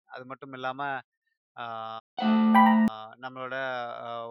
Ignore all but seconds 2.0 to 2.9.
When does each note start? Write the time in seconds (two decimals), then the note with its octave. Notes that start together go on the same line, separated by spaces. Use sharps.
2.19 A3 C5 F#5
2.55 G5 B5
2.66 A#5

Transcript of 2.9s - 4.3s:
நம்மளோட அ